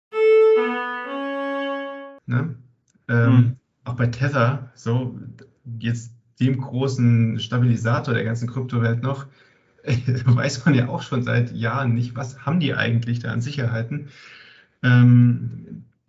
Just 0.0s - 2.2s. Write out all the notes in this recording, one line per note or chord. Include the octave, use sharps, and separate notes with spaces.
A4
B3
C#4